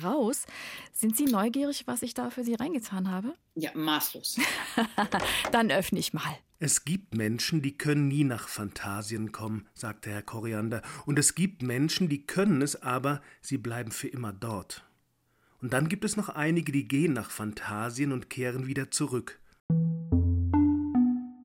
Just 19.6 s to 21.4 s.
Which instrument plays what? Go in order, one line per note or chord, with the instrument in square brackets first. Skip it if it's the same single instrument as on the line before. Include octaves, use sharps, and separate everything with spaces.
[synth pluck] E3
F2
D4
B3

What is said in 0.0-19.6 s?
raus. Sind Sie neugierig, was ich da für Sie reingetan habe? Ja, maßlos. Dann öffne ich mal. Es gibt Menschen, die können nie nach Phantasien kommen, sagte Herr Koriander, und es gibt Menschen, die können es, aber sie bleiben für immer dort. Und dann gibt es noch einige, die gehen nach Phantasien und kehren wieder zurück,